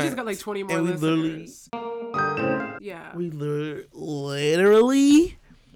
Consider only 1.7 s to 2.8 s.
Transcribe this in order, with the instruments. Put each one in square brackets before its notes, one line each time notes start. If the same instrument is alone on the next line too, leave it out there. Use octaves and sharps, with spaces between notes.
[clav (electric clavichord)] A#3
[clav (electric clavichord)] D3 G3 A#4 [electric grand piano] D#6 G6
[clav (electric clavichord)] A2 C#3 C4 [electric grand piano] E7
[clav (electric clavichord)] F5